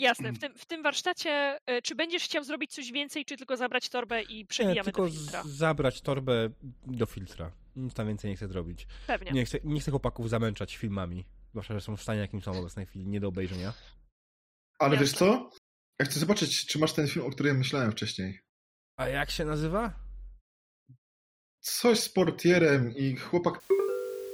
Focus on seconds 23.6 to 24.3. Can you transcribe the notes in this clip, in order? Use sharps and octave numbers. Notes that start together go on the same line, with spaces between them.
G4
A4
B4